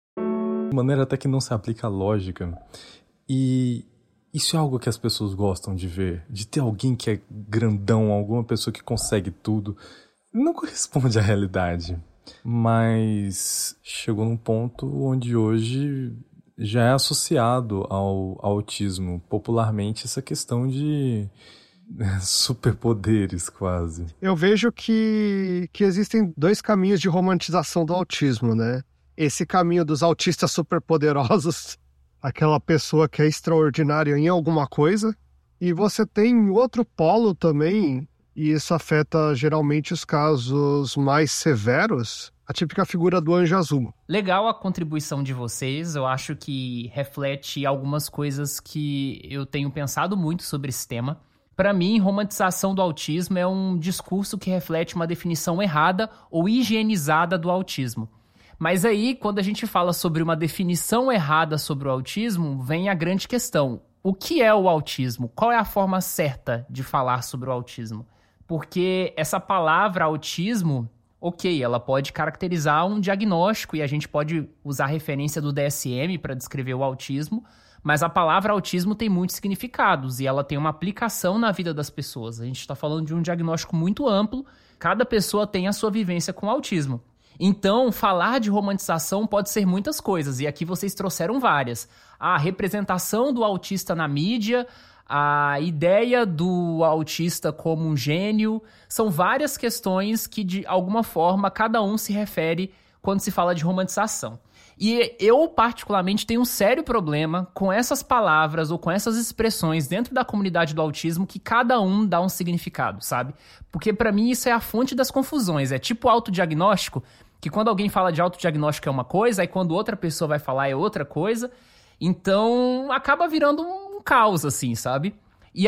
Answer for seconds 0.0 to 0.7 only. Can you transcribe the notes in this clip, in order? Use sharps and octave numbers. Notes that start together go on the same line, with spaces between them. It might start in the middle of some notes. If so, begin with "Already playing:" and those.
F#3 A3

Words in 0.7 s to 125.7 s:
maneira até que não se aplica à lógica. E isso é algo que as pessoas gostam de ver, de ter alguém que é grandão, alguma pessoa que consegue tudo. Não corresponde à realidade. Mas chegou num ponto onde hoje já é associado ao, ao autismo popularmente essa questão de superpoderes quase. Eu vejo que, que existem dois caminhos de romantização do autismo, né? Esse caminho dos autistas superpoderosos aquela pessoa que é extraordinária em alguma coisa, e você tem outro polo também, e isso afeta geralmente os casos mais severos, a típica figura do anjo azul. Legal a contribuição de vocês, eu acho que reflete algumas coisas que eu tenho pensado muito sobre esse tema. Para mim, romantização do autismo é um discurso que reflete uma definição errada ou higienizada do autismo. Mas aí, quando a gente fala sobre uma definição errada sobre o autismo, vem a grande questão: o que é o autismo? Qual é a forma certa de falar sobre o autismo? Porque essa palavra autismo, ok, ela pode caracterizar um diagnóstico e a gente pode usar a referência do DSM para descrever o autismo, mas a palavra autismo tem muitos significados e ela tem uma aplicação na vida das pessoas. A gente está falando de um diagnóstico muito amplo, cada pessoa tem a sua vivência com autismo. Então, falar de romantização pode ser muitas coisas, e aqui vocês trouxeram várias. A representação do autista na mídia, a ideia do autista como um gênio, são várias questões que, de alguma forma, cada um se refere quando se fala de romantização. E eu, particularmente, tenho um sério problema com essas palavras ou com essas expressões dentro da comunidade do autismo que cada um dá um significado, sabe? Porque para mim isso é a fonte das confusões. É tipo autodiagnóstico, que quando alguém fala de autodiagnóstico é uma coisa, aí quando outra pessoa vai falar é outra coisa. Então acaba virando um caos, assim, sabe? E